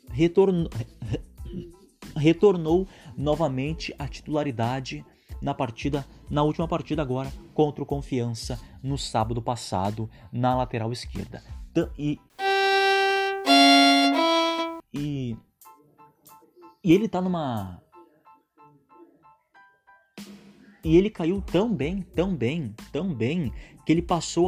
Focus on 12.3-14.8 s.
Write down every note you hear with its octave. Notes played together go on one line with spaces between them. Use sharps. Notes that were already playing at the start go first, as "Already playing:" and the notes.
G4
C#4 F5
E4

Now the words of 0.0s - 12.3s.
retornou, retornou novamente à titularidade na partida, na última partida agora contra o Confiança no sábado passado na lateral esquerda. E,